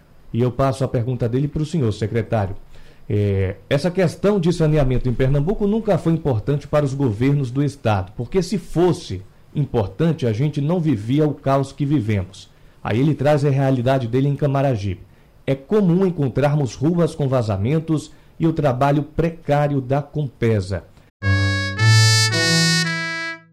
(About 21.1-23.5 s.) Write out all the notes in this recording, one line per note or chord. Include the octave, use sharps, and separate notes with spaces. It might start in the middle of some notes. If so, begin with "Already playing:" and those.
G2 C#5
A2 A4
E3 F#4
E4